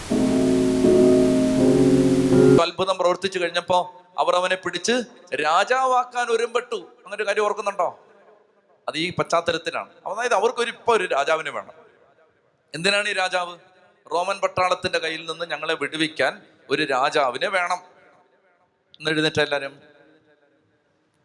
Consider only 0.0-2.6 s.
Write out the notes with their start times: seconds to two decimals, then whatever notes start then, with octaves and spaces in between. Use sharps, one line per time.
0.10 C3 F#3 A3 D#4 F#4
0.84 C3 F#3 A3 D#4 F#4
1.57 C#3 F#3 C4
2.31 C#3 F#3 C4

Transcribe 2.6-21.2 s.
അത്ഭുതം പ്രവർത്തിച്ചു കഴിഞ്ഞപ്പോ അവർ അവനെ പിടിച്ച് രാജാവാക്കാൻ ഒരുമ്പെട്ടു. അങ്ങനെ ഒരു കാര്യം ഓർക്കുന്നുണ്ടോ? അത് ഈ പശ്ചാത്തലത്തിലാണ്. അതായത് അവർക്കൊരു ഇപ്പൊ ഒരു രാജാവിനെ വേണം. എന്തിനാണ് ഈ രാജാവ്? റോമൻ പട്ടാളത്തിന്റെ കയ്യിൽ നിന്ന് ഞങ്ങളെ വിടുവിക്കാൻ ഒരു രാജാവിനെ വേണം. എന്ന് എഴുന്നേറ്റ എല്ലാരും